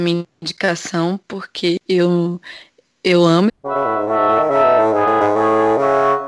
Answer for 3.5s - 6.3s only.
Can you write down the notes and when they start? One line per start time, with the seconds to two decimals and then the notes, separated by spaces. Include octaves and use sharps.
3.64 C#3 F#4 B4 E5
3.75 C#3
3.86 A2
3.96 G#2
4.07 A2 F#4 A4 E5
4.18 G#2
4.29 A2
4.39 D#3
4.50 C#3 D#4 A4 E5
4.64 B2
4.78 A2
4.92 G#2 G#3 B3 E4 G#4 D#5
5.06 A2
5.20 G#2
5.35 A2 A3 C#4 G#4
5.77 C#3 C#4 F#4 C#5 E5